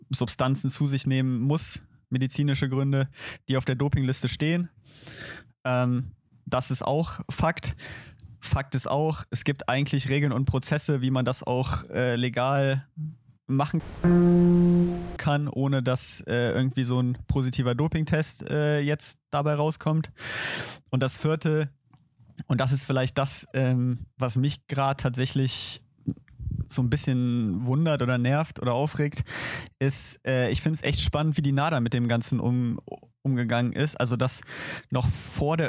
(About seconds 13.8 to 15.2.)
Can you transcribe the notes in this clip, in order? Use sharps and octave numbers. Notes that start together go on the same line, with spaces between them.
F3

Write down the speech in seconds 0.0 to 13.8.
Substanzen zu sich nehmen muss, medizinische Gründe, die auf der Dopingliste stehen. Ähm, das ist auch Fakt. Fakt ist auch, es gibt eigentlich Regeln und Prozesse, wie man das auch äh, legal machen